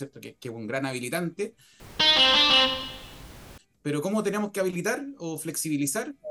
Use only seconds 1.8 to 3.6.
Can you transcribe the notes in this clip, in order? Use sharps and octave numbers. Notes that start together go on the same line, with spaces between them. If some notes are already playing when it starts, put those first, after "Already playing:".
D#4
C4
D4
C4